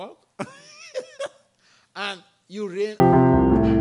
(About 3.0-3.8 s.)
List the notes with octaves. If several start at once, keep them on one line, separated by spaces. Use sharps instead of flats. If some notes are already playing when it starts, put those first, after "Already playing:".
Already playing: C3 F3 G4
C3
C2
A2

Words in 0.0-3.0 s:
work? and you rain